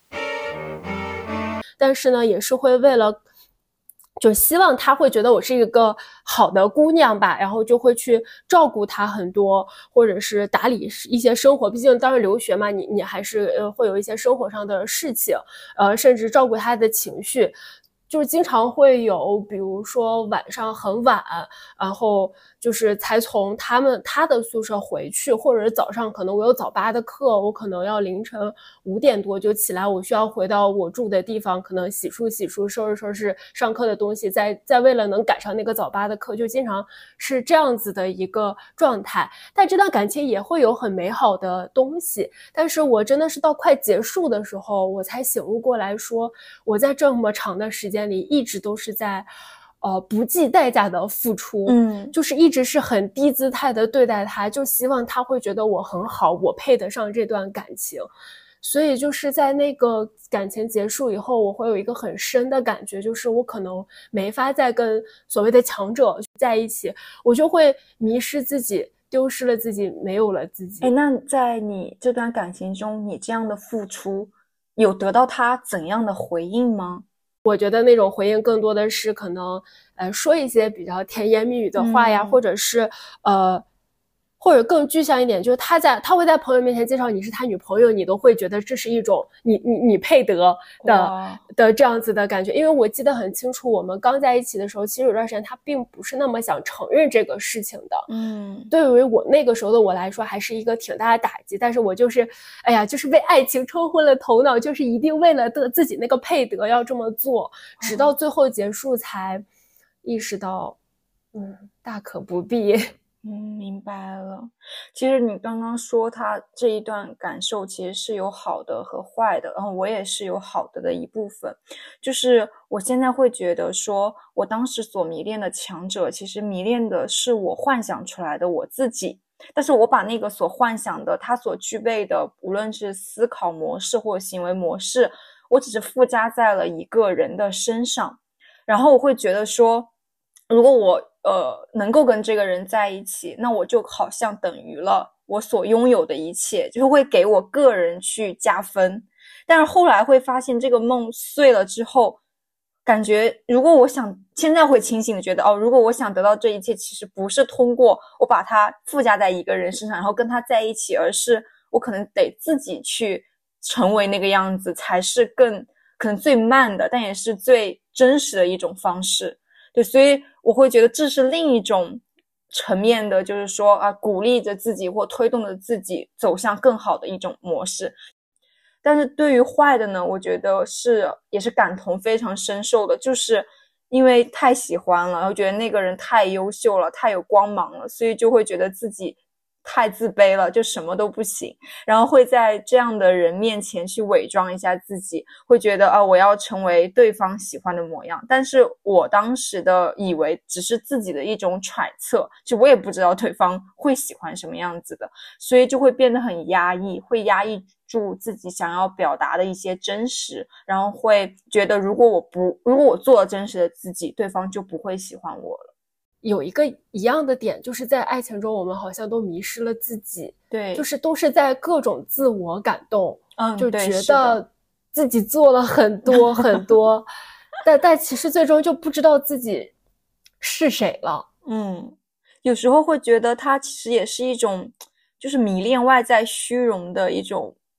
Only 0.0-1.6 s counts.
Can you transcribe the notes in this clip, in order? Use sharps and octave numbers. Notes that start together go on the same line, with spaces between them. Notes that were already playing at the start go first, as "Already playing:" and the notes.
C#4 A4 A#4 D5
D#2
F2 G3 A4 A#4
F#2 A3 D4 D#4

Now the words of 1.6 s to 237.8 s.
但是呢，也是会为了。就希望他会觉得我是一个好的姑娘吧，然后就会去照顾他很多，或者是打理一些生活。毕竟当时留学嘛，你你还是呃会有一些生活上的事情，呃，甚至照顾他的情绪。就是经常会有，比如说晚上很晚，然后就是才从他们他的宿舍回去，或者是早上可能我有早八的课，我可能要凌晨五点多就起来，我需要回到我住的地方，可能洗漱洗漱，收拾收拾上课的东西，再再为了能赶上那个早八的课，就经常是这样子的一个状态。但这段感情也会有很美好的东西，但是我真的是到快结束的时候，我才醒悟过来说，我在这么长的时间。里一直都是在，呃，不计代价的付出，嗯，就是一直是很低姿态的对待他，就希望他会觉得我很好，我配得上这段感情。所以就是在那个感情结束以后，我会有一个很深的感觉，就是我可能没法再跟所谓的强者在一起，我就会迷失自己，丢失了自己，没有了自己。哎，那在你这段感情中，你这样的付出有得到他怎样的回应吗？我觉得那种回应更多的是可能，呃，说一些比较甜言蜜语的话呀，或者是呃，或者更具象一点，就是他在他会在朋友面前介绍你是他女朋友，你都会觉得这是一种你你你配得的的这样子的感觉。因为我记得很清楚，我们刚在一起的时候，其实有段时间他并不是那么想承认这个事情的。嗯，对于我那个时候的我来说，还是一个挺大的打击。但是我就是，哎呀，就是被爱情冲昏了头脑，就是一定为了得自己那个配得要这么做，直到 最后结束才意识到，嗯，大可不必。嗯，明白了。其实你刚刚说他这一段感受，其实是有好的和坏的。然后我也是有好的的一部分，就是我现在会觉得说，我当时所迷恋的强者，其实迷恋的是我幻想出来的我自己。但是我把那个所幻想的他所具备的，无论是思考模式或行为模式，我只是附加在了一个人的身上。然后我会觉得说，如果我。呃，能够跟这个人在一起，那我就好像等于了我所拥有的一切，就是会给我个人去加分。但是后来会发现，这个梦碎了之后，感觉如果我想现在会清醒的觉得，哦，如果我想得到这一切，其实不是通过我把它附加在一个人身上，然后跟他在一起，而是我可能得自己去成为那个样子，才是更可能最慢的，但也是最真实的一种方式。对，所以我会觉得这是另一种层面的，就是说啊，鼓励着自己或推动着自己走向更好的一种模式。但是对于坏的呢，我觉得是也是感同非常深受的，就是因为太喜欢了，然后觉得那个人太优秀了，太有光芒了，所以就会觉得自己。太自卑了，就什么都不行，然后会在这样的人面前去伪装一下自己，会觉得啊，我要成为对方喜欢的模样。但是我当时的以为只是自己的一种揣测，就我也不知道对方会喜欢什么样子的，所以就会变得很压抑，会压抑住自己想要表达的一些真实，然后会觉得如果我不，如果我做了真实的自己，对方就不会喜欢我了。有一个一样的点，就是在爱情中，我们好像都迷失了自己，对，就是都是在各种自我感动，嗯，就觉得自己做了很多很多，但但其实最终就不知道自己是谁了，嗯，有时候会觉得它其实也是一种，就是迷恋外在虚荣的一种